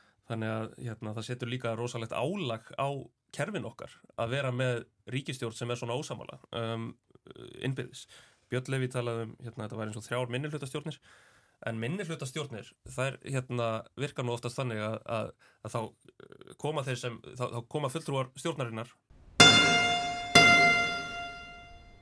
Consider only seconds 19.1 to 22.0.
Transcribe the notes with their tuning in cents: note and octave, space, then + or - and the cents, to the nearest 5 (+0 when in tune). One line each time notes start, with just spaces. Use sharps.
F5 +10
F5 -5